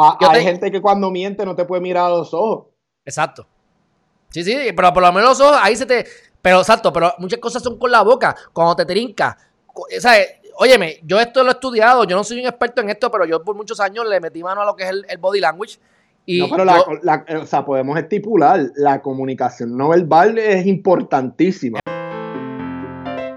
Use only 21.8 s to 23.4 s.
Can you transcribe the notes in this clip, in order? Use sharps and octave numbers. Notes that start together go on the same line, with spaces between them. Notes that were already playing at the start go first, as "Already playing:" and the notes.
E3 C5
A3
C3
F2
C3
C4 D5 F5
C5 E5